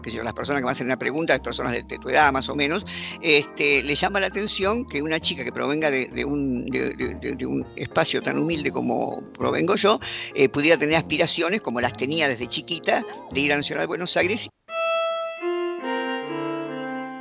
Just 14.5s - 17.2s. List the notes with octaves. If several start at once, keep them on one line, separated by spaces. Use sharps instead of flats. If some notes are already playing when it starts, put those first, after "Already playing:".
E5
F4
C4 A#4
D3 E4
C4